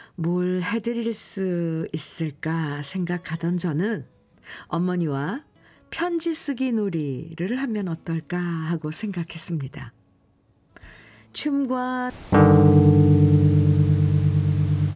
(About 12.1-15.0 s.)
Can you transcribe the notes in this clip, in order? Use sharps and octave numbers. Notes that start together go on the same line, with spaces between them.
G2 D3 D#3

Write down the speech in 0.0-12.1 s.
뭘 해드릴 수 있을까 생각하던 저는 어머니와 편지 쓰기 놀이를 하면 어떨까 하고 생각했습니다. 춤과